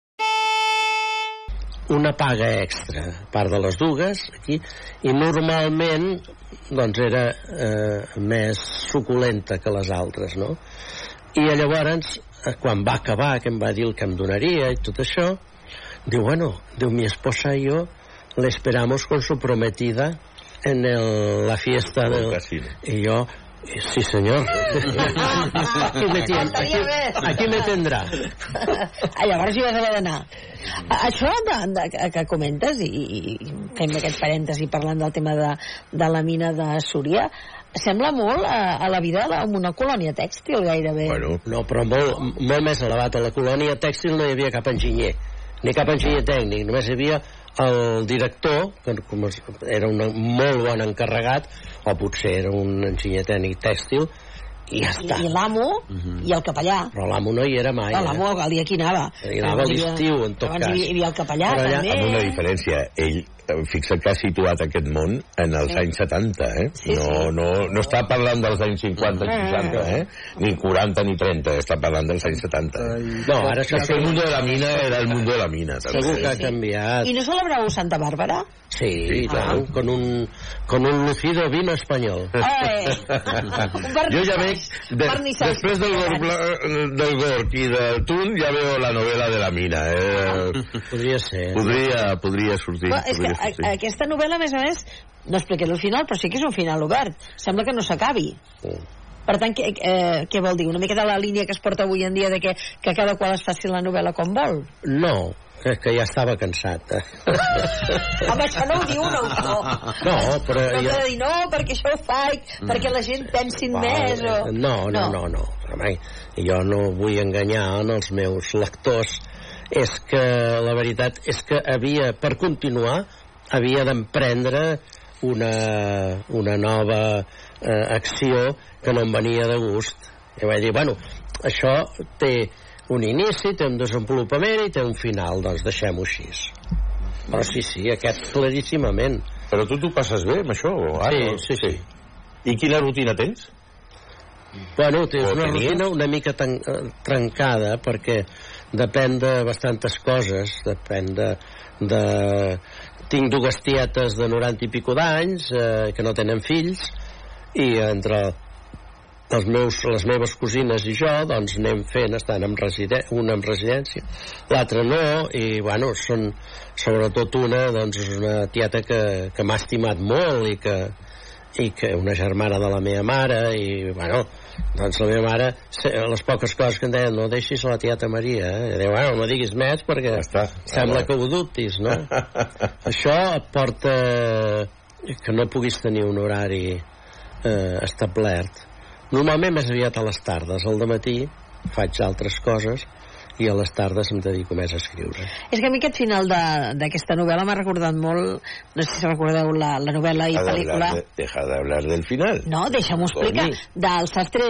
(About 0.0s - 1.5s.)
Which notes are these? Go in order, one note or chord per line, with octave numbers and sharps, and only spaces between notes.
A4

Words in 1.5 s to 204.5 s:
una paga extra, part de les dues, aquí, i normalment doncs era eh, més suculenta que les altres, no? I llavors, eh, quan va acabar, que em va dir el que em donaria i tot això, diu, bueno, diu, mi esposa y yo le esperamos con su prometida en el, la fiesta del... Y yo, Sí, senyor. aquí, me tien, aquí, aquí me tendrà. Ah, Llavors hi vas haver d'anar. Això de, de, que comentes, i, i fem aquest parèntesi parlant del tema de, de la mina de Súria, sembla molt a, a la vida de- en una colònia tèxtil, gairebé. Bueno, no, però molt, molt més elevat. A la colònia tèxtil no hi havia cap enginyer, ni cap enginyer tècnic, només hi havia el director, que com es, era un molt bon encarregat, o potser era un enginyer tècnic tèxtil, i ja està. I, i l'amo i el capellà. Però l'amo no hi era mai. Ah, l'amo el dia que hi anava. Hi anava a l'estiu, en tot cas. hi havia, el capellà, Però allà- també. amb una diferència ell eh, fixa't que ha situat aquest món en els Sí. anys 70 eh? Sí, no, sí. no, no està parlant dels anys 50 i 60 eh? ni 40 ni 30 està parlant dels anys 70 eh? No, ara això el mundo de la mina era el mundo de la mina també. Segur que ha canviat. I no celebrau Santa Bàrbara? Sí, Sí, claro, con un, con un lucido vino español. Eh! Jo ja veig, de, després del Gorg, del Gorg i del Tun, ja veu la novel·la de la mina. Eh? Podria ser. Podria, podria sortir. Però és que podria a, sortir. aquesta novel·la, a més a més, no expliquem el final, però sí que és un final obert. Sembla que no s'acabi. Per tant, què, eh, què vol dir? Una mica de la línia que es porta avui en dia de que, que cada qual es faci la novel·la com vol? No, que, que ja estava cansat. Eh? Home, això no ho diu un autor. No, però No de dir, no, perquè això ho faig, perquè la gent pensin més, o... No, no, no, no. Però mai, jo no vull enganyar en els meus lectors. És que la veritat és que havia, per continuar, havia d'emprendre una, una nova eh, acció que no em venia de gust. I vaig dir, bueno, això té un inici, té un desenvolupament i té un final, doncs deixem-ho així. Però sí, sí, aquest claríssimament. Però tu t'ho passes bé amb això? Ara? Sí, sí, sí. I quina rutina tens? Bueno, tens una tenies? rutina una mica tan, eh, trencada perquè depèn de bastantes coses, depèn de... de... Tinc dues tietes de 90 i pico d'anys eh, que no tenen fills i entre els meus, les meves cosines i jo doncs anem fent, estan en una en residència, l'altra no i bueno, són sobretot una doncs és una tieta que, que m'ha estimat molt i que, i que una germana de la meva mare i bueno, doncs la meva mare les poques coses que em deien no deixis la tieta Maria eh? deia, bueno, no diguis més perquè està. sembla que ho dubtis no? això porta que no puguis tenir un horari eh, establert normalment més aviat a les tardes al matí faig altres coses i a les tardes em dedico més a escriure. És que a mi aquest final de- d'aquesta novel·la m'ha recordat molt, no sé si recordeu la, la novel·la i pel·lícula... de- Deja de hablar del final. No, deixa'm-ho explicar. Del sastre